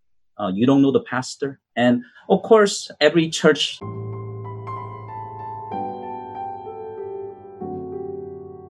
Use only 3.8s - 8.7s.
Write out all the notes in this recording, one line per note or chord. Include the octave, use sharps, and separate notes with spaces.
A1 A2 G3 C6
C6
B5
C6
B5
A5
A5
G2 F#3 B3 G5
A5
G5
A4
G4
G4
F#2 D3 F#3 A3 C4 F#4
G4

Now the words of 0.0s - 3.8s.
Uh, you don't know the pastor. And of course, every church